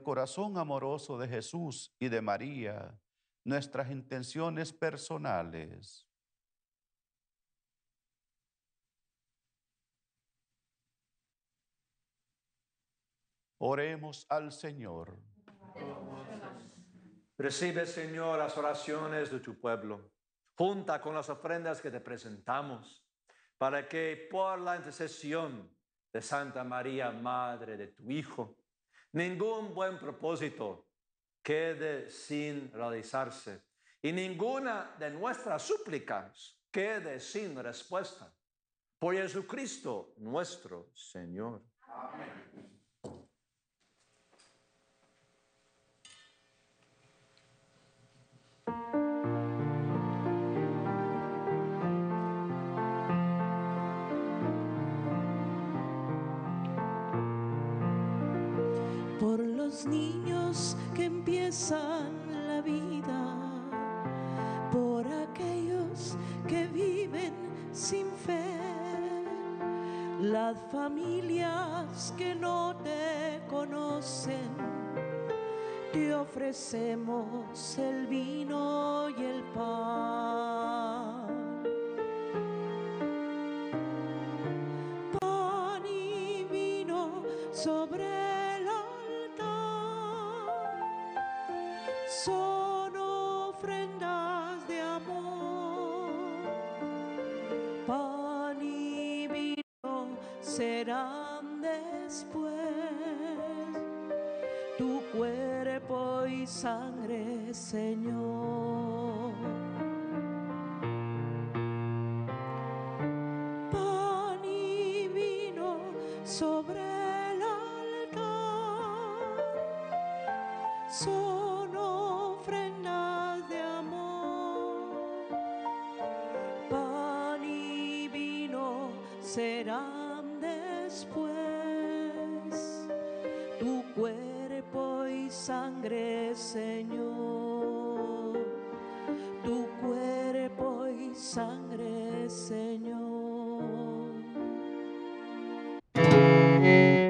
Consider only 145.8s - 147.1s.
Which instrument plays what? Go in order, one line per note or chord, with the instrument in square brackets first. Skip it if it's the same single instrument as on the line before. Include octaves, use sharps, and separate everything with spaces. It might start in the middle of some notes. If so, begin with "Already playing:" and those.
[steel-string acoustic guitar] C#3 [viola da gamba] E3
[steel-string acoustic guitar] D3
C#3
[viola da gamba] F#3